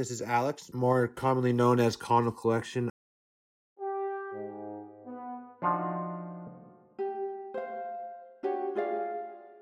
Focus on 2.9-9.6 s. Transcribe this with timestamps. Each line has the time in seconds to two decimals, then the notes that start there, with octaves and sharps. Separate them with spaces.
3.80 G4
4.33 G#2
5.05 B3
5.62 F3 D4 D#4 F4 F#4
6.99 G4
7.54 C5 F5
8.43 D4 F#4 G4 C#5
8.75 F4 G#4 D5 F5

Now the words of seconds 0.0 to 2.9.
This is Alex, more commonly known as Connell Collection